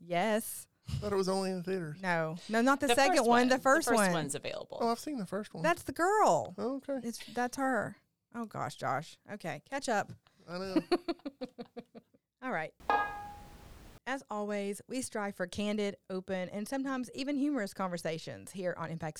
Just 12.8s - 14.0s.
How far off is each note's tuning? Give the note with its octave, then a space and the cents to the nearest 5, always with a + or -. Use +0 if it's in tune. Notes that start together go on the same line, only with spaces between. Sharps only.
G#4 -15